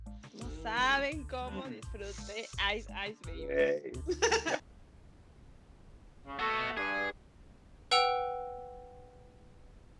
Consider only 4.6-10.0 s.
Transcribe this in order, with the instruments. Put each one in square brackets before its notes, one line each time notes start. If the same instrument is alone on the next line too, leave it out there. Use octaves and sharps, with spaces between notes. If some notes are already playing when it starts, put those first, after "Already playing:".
[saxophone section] C#3
[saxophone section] A3 [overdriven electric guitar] B3 F#4
[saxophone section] G2 [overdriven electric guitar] G#4
[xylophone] B4 F#5 G5 E6 D7 F7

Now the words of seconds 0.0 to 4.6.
No saben cómo Mm. disfruté Ice Ice Baby. Ey.